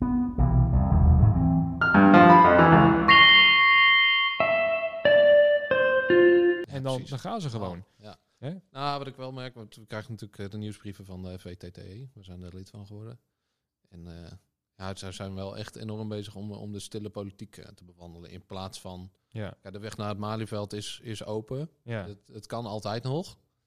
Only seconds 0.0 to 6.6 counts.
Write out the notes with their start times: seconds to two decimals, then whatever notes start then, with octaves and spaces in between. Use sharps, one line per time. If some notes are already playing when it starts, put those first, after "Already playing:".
0.02 B3
0.38 B1 C3 E3
0.73 C2 F2
0.90 F1 D#2 B2 G3
1.19 G#2 F#3
1.35 E3 C4
1.81 F6
1.94 G2
2.14 F3
2.29 B5
2.44 F2
2.59 E3
2.72 C#2
3.08 C#6 A#6 C7 F7 G7
4.40 E5
5.05 D5
5.71 C5
6.10 F4